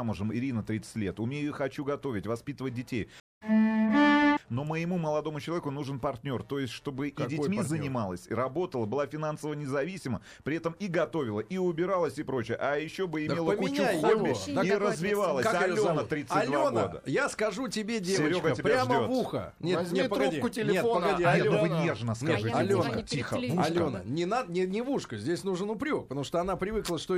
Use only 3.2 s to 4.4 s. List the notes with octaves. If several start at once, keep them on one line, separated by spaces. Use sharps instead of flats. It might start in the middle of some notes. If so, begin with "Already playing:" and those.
A3
D4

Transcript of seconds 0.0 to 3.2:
замужем, Ирина, 30 лет. Умею и хочу готовить, воспитывать детей.